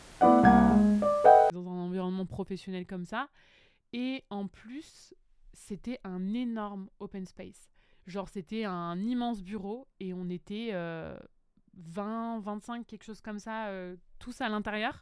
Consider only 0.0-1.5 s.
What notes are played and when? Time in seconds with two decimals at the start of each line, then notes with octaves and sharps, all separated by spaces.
0.21 A3 B3 E4 D5 F#5
0.43 C2 A#3 F#5 G#6
0.70 G#3
1.02 D5
1.24 A4 B4 D#5 E5 F#5 G5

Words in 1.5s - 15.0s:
dans un environnement professionnel comme ça. Et en plus, c'était un énorme open space. Genre, c'était un immense bureau et on était 20, euh, 25, quelque chose comme ça, euh, tous à l'intérieur.